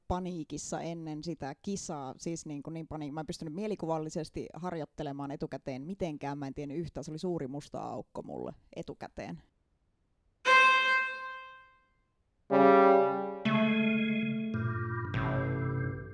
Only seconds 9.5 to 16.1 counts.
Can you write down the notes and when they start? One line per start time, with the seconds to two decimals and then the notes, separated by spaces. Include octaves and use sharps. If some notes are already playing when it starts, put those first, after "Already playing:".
10.45 C5
12.51 C#3 G3
13.45 C#3 G#3 A3
14.54 G2 A#2
15.14 A1 G2 C3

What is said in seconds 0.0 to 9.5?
paniikissa ennen sitä kisaa. Siis niin, kuin niin paniik- Mä en pystynyt mielikuvallisesti harjoittelemaan etukäteen mitenkään. Mä en tiennyt yhtään. Se oli suuri musta aukko mulle etukäteen.